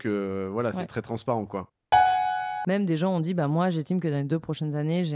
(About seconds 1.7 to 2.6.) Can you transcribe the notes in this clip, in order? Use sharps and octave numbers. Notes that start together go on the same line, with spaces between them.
F#5 G#5